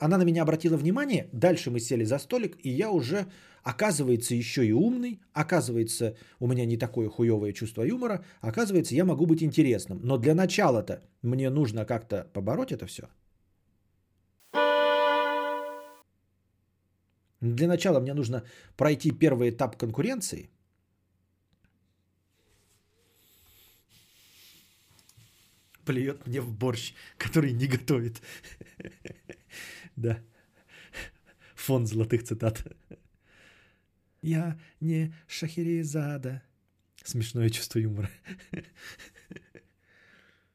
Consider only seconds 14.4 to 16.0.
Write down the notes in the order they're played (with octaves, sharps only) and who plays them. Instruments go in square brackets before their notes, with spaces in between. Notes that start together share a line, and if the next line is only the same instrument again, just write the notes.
[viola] D4 B4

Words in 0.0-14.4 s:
Она на меня обратила внимание, дальше мы сели за столик, и я уже, оказывается, еще и умный, оказывается, у меня не такое хуевое чувство юмора, оказывается, я могу быть интересным. Но для начала-то мне нужно как-то побороть это все.